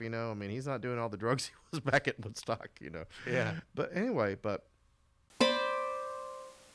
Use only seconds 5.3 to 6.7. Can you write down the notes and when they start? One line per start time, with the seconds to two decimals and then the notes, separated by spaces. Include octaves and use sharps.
5.40 C5 D5 B5